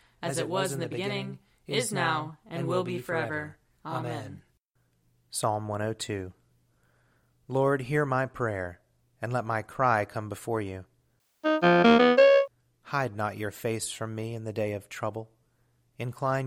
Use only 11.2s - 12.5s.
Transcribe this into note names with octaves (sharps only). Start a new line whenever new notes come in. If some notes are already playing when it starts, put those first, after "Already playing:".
D#4
F3
A#3
B3
C#5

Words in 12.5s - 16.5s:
Hide not your face from me in the day of trouble. Incline